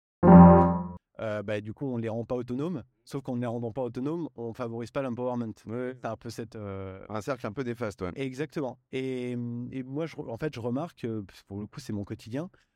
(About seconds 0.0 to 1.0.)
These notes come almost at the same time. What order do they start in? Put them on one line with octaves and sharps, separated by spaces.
F3 G3 F2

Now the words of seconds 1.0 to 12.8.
euh, bah, du coup, on ne les rend pas autonomes. Sauf qu'en ne les rendant pas autonomes, on ne favorise pas l'empowerment. C'est un peu cette, euh, Un cercle un peu néfaste, ouais. Exactement. Et, et moi, je, en fait, je remarque, pour le coup, c'est mon quotidien.